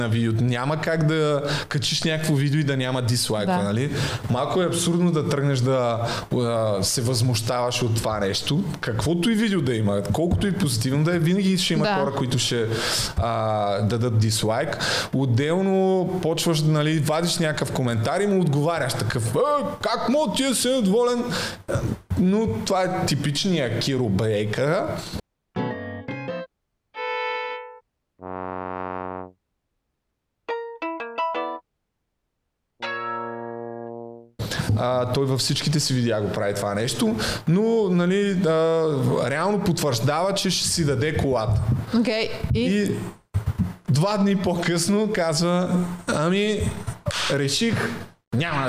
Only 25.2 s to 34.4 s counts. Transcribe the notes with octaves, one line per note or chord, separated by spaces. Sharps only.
B2 D#3 F#3 A3 C#4
G2 A#3 C#4 D#5
C3 C#4 C5 G#5
F3 B3 D#4 C5 E5
A4 B4
F#2
A#4 A#5
E4
A#3
E5 B5
B3 E4 A4 D5
A#2 A#3 C#5 E6